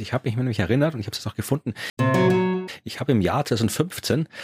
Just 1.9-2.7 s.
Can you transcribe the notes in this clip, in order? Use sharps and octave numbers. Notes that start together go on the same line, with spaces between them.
C3
F#3
F#3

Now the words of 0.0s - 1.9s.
Ich habe mich nämlich erinnert und ich habe es auch gefunden.